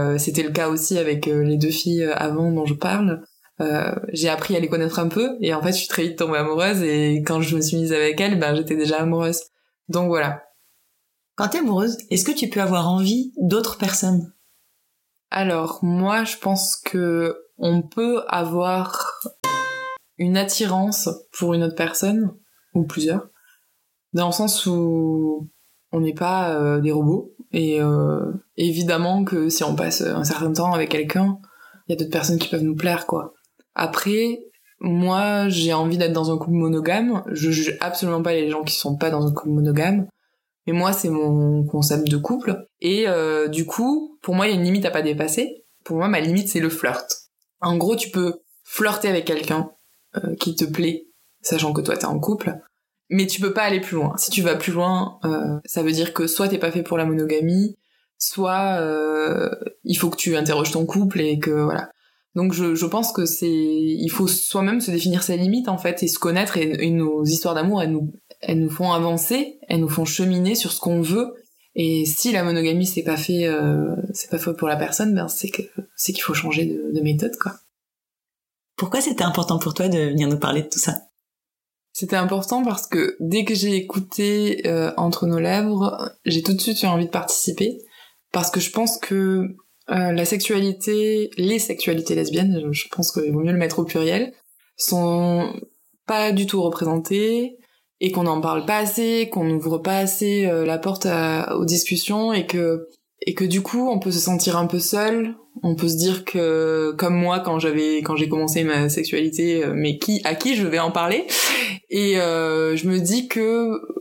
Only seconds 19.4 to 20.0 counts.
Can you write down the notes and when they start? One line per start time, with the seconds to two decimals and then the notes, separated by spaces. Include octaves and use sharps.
19.44 C5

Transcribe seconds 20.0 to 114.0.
une attirance pour une autre personne ou plusieurs, dans le sens où on n'est pas euh, des robots et euh, évidemment que si on passe un certain temps avec quelqu'un, il y a d'autres personnes qui peuvent nous plaire quoi. Après, moi, j'ai envie d'être dans un couple monogame. Je juge absolument pas les gens qui sont pas dans un couple monogame. Mais moi, c'est mon concept de couple. Et euh, du coup, pour moi, il y a une limite à pas dépasser. Pour moi, ma limite, c'est le flirt. En gros, tu peux flirter avec quelqu'un euh, qui te plaît, sachant que toi, t'es en couple. Mais tu peux pas aller plus loin. Si tu vas plus loin, euh, ça veut dire que soit t'es pas fait pour la monogamie, soit il faut que tu interroges ton couple et que voilà. Donc je, je pense que c'est il faut soi-même se définir ses limites en fait et se connaître et, et nos histoires d'amour elles nous elles nous font avancer, elles nous font cheminer sur ce qu'on veut et si la monogamie c'est pas fait euh, c'est pas fait pour la personne ben c'est que c'est qu'il faut changer de, de méthode quoi. Pourquoi c'était important pour toi de venir nous parler de tout ça? C'était important parce que dès que j'ai écouté euh, Entre nos lèvres, j'ai tout de suite eu envie de participer parce que je pense que la sexualité, les sexualités lesbiennes, je pense qu'il vaut mieux le mettre au pluriel, sont pas du tout représentées et qu'on n'en parle pas assez, qu'on n'ouvre pas assez euh, la porte à- aux discussions et que et que du coup on peut se sentir un peu seul, on peut se dire que comme moi quand j'avais quand j'ai commencé ma sexualité, euh, mais qui à qui je vais en parler? Et euh, je me dis que euh,